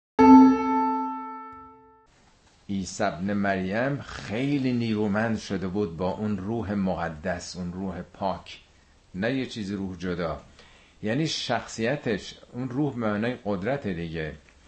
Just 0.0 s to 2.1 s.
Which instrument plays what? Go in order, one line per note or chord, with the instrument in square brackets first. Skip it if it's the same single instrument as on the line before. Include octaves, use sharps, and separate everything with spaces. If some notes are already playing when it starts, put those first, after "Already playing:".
[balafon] C4 [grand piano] A4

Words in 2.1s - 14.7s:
عیسی ابن مریم خیلی نیرومند شده بود با اون روح مقدس اون روح پاک. نه یه چیزی روح جدا. یعنی شخصیتش اون روح معنای قدرت دیگه.